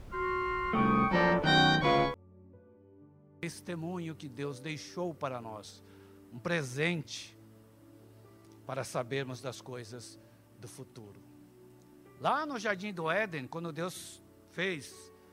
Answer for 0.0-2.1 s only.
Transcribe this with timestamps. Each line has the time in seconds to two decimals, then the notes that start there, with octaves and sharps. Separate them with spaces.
0.11 F#4 C6 F6
0.73 C2 A3 G5 C#6 D#6
1.11 F#2 F3 A4 C5 D5 A#5
1.44 F#2 D#3 F#4 F#5 G5 A#6
1.82 D2 C#3 C#4 F4 B4 C#6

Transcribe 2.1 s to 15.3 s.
testemunho que Deus deixou para nós, um presente para sabermos das coisas do futuro. Lá no jardim do Éden, quando Deus fez